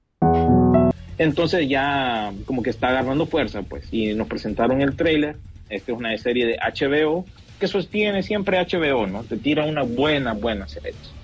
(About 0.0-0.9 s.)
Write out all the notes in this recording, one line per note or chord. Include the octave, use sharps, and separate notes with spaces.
E2 F#5
B2 F#3
E5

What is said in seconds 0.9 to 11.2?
Entonces ya como que está agarrando fuerza, pues. Y nos presentaron el trailer. Esta es una serie de HBO que sostiene siempre HBO, ¿no? Te tira una buena, buena serie.